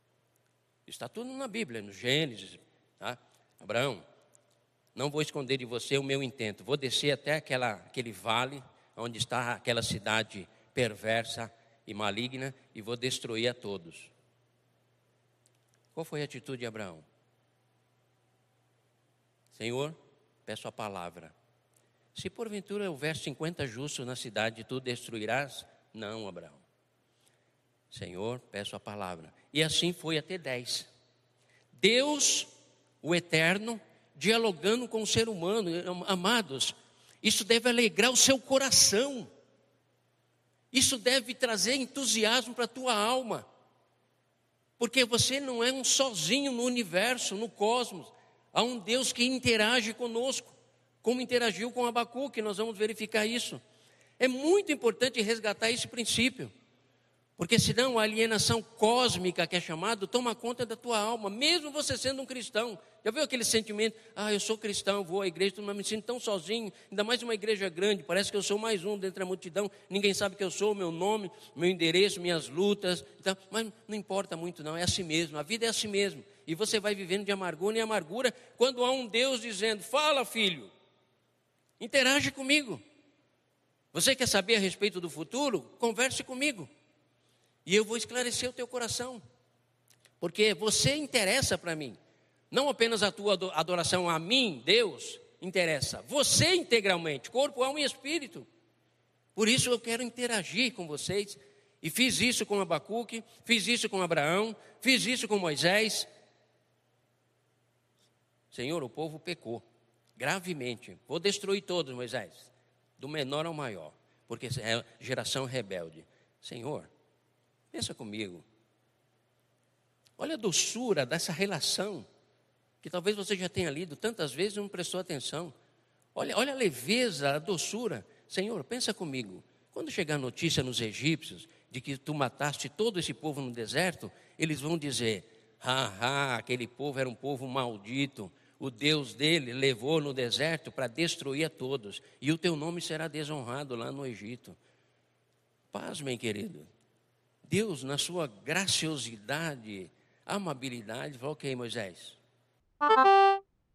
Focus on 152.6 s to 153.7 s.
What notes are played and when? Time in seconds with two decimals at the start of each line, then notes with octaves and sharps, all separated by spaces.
152.81 D4
152.89 A4
152.96 C4
153.04 G4